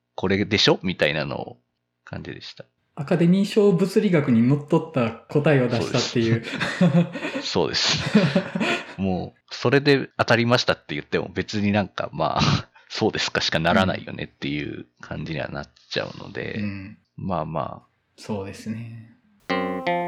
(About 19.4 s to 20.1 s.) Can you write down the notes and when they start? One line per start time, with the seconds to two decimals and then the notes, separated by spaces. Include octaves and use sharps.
19.50 F#2 C4
19.87 F3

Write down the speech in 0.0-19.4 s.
これでしょみたいなのを感じでした。アカデミー賞物理学にのっとった答えを出したっていう。そうです。もう、それで当たりましたって言っても別になんかまあ、そうですかしかならないよねっていう感じにはなっちゃうので、うん。まあまあ、そうですね。